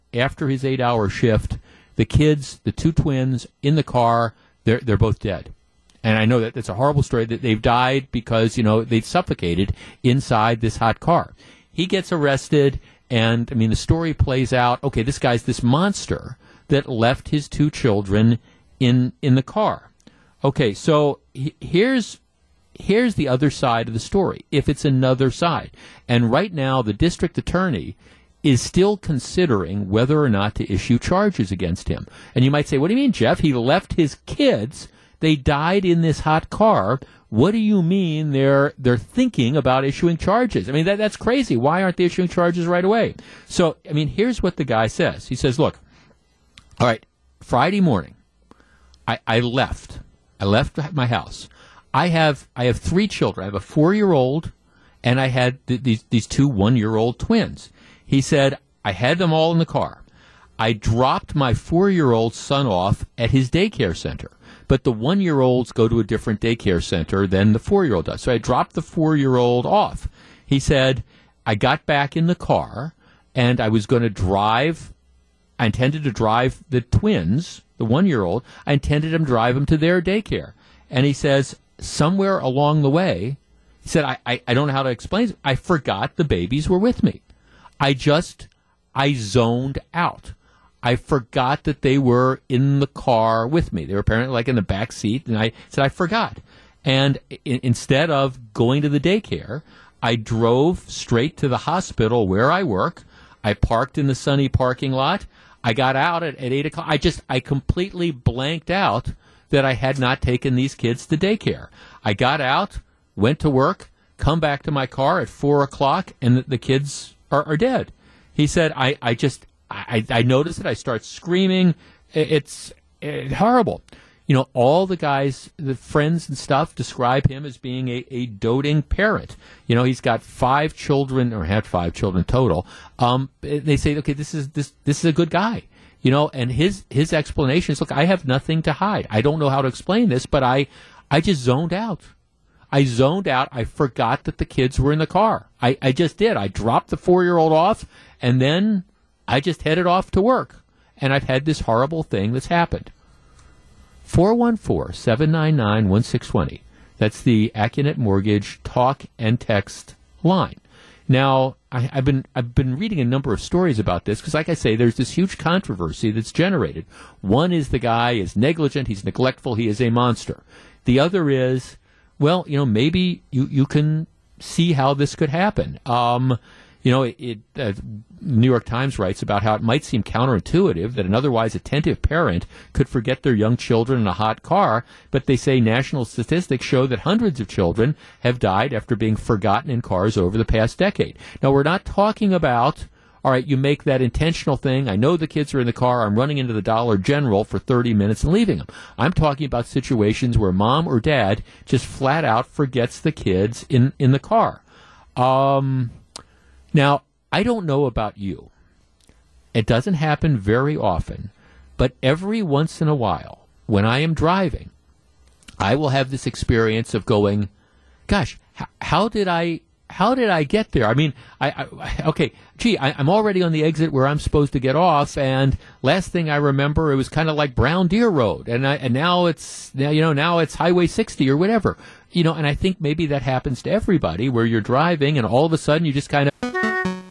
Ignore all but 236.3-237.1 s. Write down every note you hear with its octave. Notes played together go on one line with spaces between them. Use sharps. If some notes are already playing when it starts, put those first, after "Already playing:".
B3
F#4
A3
F#3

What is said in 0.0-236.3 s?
after his eight hour shift. The kids, the two twins in the car, they're, they're both dead. And I know that it's a horrible story that they've died because, you know, they suffocated inside this hot car. He gets arrested, and I mean, the story plays out okay, this guy's this monster that left his two children in, in the car. Okay, so he, here's here's the other side of the story. If it's another side, and right now the district attorney is still considering whether or not to issue charges against him. And you might say, "What do you mean, Jeff? He left his kids they died in this hot car. What do you mean they're they're thinking about issuing charges? I mean that that's crazy. Why aren't they issuing charges right away? So I mean here's what the guy says. He says, "Look, all right, Friday morning, I, I left. I left my house. I have I have three children. I have a four year old, and I had th- these these two one year old twins. He said I had them all in the car. I dropped my four year old son off at his daycare center but the one year olds go to a different daycare center than the four year old does. So I dropped the four year old off. He said, I got back in the car and I was going to drive. I intended to drive the twins, the one year old, I intended to drive him to their daycare. And he says, somewhere along the way, he said, I, I, I don't know how to explain it. I forgot the babies were with me. I just, I zoned out. I forgot that they were in the car with me. They were apparently like in the back seat, and I said I forgot. And I- instead of going to the daycare, I drove straight to the hospital where I work. I parked in the sunny parking lot. I got out at, at eight o'clock. I just I completely blanked out that I had not taken these kids to daycare. I got out, went to work, come back to my car at four o'clock, and the, the kids are, are dead. He said, I, I just I, I notice it. I start screaming. It's, it's horrible. You know, all the guys, the friends and stuff, describe him as being a, a doting parent. You know, he's got five children, or had five children total. Um, they say, okay, this is this this is a good guy. You know, and his his explanation is, look, I have nothing to hide. I don't know how to explain this, but I I just zoned out. I zoned out. I forgot that the kids were in the car. I, I just did. I dropped the four year old off, and then I just headed off to work, and I've had this horrible thing that's happened. 414 799 1620. That's the Accunet Mortgage talk and text line. Now, I, have been I've been reading a number of stories about this because, like I say, there's this huge controversy that's generated. One is the guy is negligent, he's neglectful, he is a monster. The other is, well, you know, maybe you you can see how this could happen. Um, you know, it, it uh, New York Times writes about how it might seem counterintuitive that an otherwise attentive parent could forget their young children in a hot car, but they say national statistics show that hundreds of children have died after being forgotten in cars over the past decade. Now, we're not talking about all right, you make that intentional thing. I know the kids are in the car. I'm running into the Dollar General for 30 minutes and leaving them. I'm talking about situations where mom or dad just flat out forgets the kids in, in the car. Um, now, I don't know about you. It doesn't happen very often, but every once in a while, when I am driving, I will have this experience of going, gosh, how, how did I how did I get there? I mean, I, I okay, gee, I, am already on the exit where I'm supposed to get off, and last thing I remember, it was kind of like Brown Deer Road, and I, and now it's now you know now it's Highway 60 or whatever, you know, and I think maybe that happens to everybody where you're driving, and all of a sudden you just kind